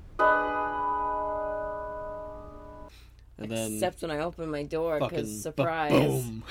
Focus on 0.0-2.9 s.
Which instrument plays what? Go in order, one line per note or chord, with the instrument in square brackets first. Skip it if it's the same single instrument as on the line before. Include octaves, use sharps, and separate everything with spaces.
[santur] D4 G#4 B4 D#5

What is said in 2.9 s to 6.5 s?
And then Except when I open my door, because surprise,